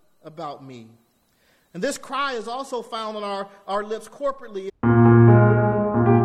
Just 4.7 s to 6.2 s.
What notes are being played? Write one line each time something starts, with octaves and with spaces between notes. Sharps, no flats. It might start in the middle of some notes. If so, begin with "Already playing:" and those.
A#2
A#2
G#3
G#3
G#3
A#2
G4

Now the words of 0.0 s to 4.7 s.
about me? And this cry is also found on our, our lips corporately.